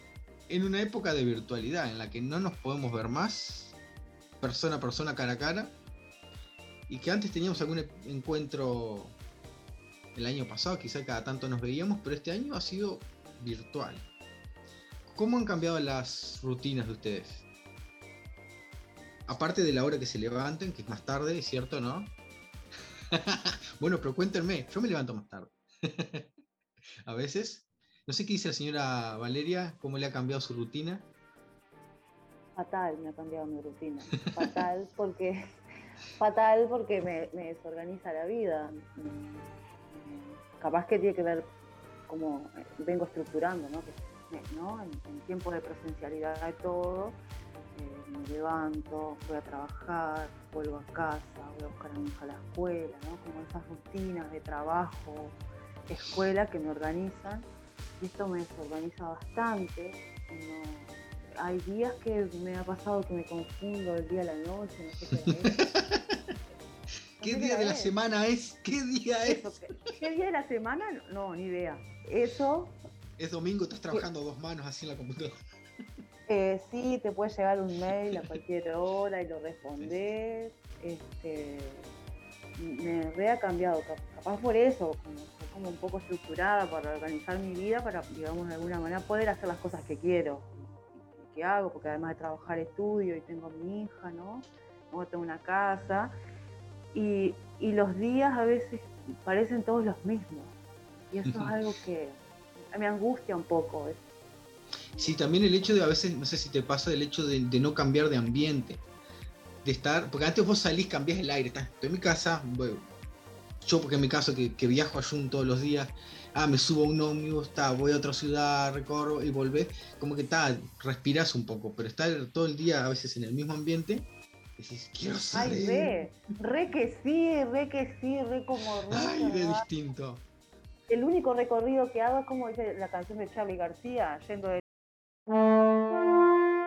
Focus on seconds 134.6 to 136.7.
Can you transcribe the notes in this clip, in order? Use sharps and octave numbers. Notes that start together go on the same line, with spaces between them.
A3
F4